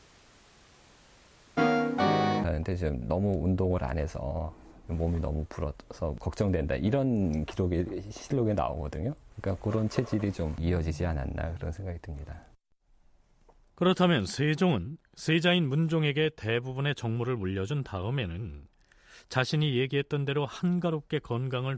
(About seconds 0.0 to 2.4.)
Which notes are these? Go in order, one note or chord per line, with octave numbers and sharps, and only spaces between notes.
D#3 A#3 B3 C#4 F5
G#2 D#3 F#4 G4 D5 F#5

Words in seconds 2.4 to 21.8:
하는데 지금 너무 운동을 안 해서 몸이 너무 불어서 걱정된다 이런 기록이 실록에 나오거든요. 그러니까 그런 체질이 좀 이어지지 않았나 그런 생각이 듭니다. 그렇다면 세종은 세자인 문종에게 대부분의 정무를 물려준 다음에는 자신이 얘기했던 대로 한가롭게 건강을